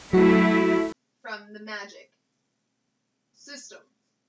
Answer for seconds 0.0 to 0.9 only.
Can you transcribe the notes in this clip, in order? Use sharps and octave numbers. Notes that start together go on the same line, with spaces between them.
F#3 A3 E4 F#4